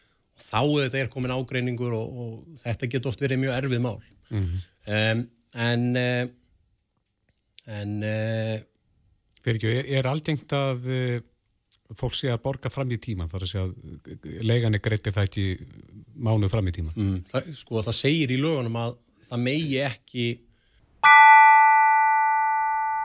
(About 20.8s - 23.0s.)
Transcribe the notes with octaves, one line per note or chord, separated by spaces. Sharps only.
A5 D6 F#6 B6 D7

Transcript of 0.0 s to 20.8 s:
þá þetta er komin ágreiningur og, og þetta getur oft verið mjög erfið mál mm -hmm. um, en uh, en uh, Fyrir ekki, er, er aldengt að uh, fólk sé að borga fram í tíman þar að segja að legan er greitir það ekki mánu fram í tíman mm, það, Sko það segir í lögunum að það megi ekki